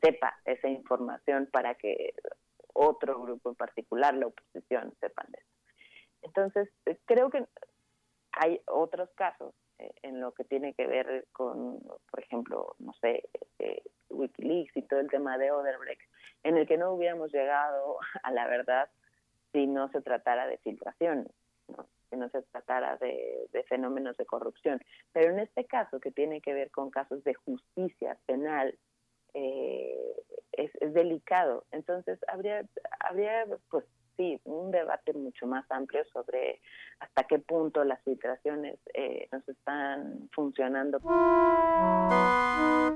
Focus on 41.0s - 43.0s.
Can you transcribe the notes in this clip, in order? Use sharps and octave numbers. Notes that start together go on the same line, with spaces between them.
E4 F4
F#3
B3 B4 C6
D#4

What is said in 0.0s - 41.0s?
sepa esa información para que otro grupo en particular, la oposición, sepan de eso. Entonces, creo que hay otros casos eh, en lo que tiene que ver con, por ejemplo, no sé, eh, Wikileaks y todo el tema de Oderbrecht, en el que no hubiéramos llegado a la verdad si no se tratara de filtración, si no se tratara de, fenómenos de corrupción. Pero en este caso, que tiene que ver con casos de justicia penal, eh, es, delicado. Entonces, habría, habría, pues sí, un debate mucho más amplio sobre hasta qué punto las filtraciones eh, nos están funcionando